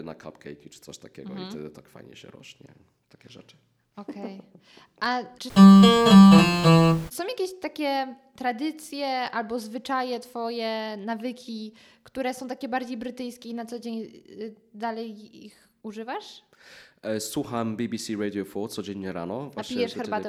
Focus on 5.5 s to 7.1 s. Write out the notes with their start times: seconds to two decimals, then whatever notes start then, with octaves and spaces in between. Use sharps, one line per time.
5.56 G3
5.83 A#3
6.06 A3
6.10 G3
6.32 E3
6.38 F3
6.64 E3